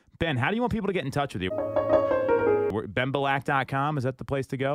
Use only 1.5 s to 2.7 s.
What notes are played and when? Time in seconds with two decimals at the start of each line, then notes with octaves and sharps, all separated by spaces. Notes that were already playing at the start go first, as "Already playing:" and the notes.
Already playing: D#5
1.58 C#5
1.76 C#5
1.89 D#5
1.93 C#5
2.11 C5
2.28 A#4
2.39 A#4
2.46 G#4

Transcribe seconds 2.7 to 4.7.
BenBelack.com is that the place to go?